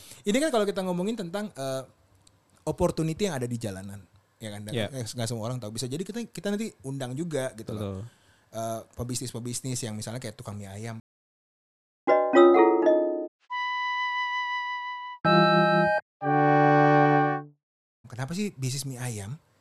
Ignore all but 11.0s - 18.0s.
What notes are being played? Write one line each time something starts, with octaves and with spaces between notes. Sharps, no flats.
D4 F#4 B4 D5 D#5
C#4 D4 F4 C#5 D#6 E6
E4 G#4 A4 F#5
D#4 D#5
B5
E3 G3 F4 D#5 G#5 E6 G6
D3 F#4 D5 G5